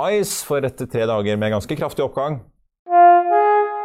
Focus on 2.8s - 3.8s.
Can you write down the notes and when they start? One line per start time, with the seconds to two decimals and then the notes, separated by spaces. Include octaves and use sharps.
2.89 F4
3.31 G#4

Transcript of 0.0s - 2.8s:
Ice. For etter tre dager med ganske kraftig oppgang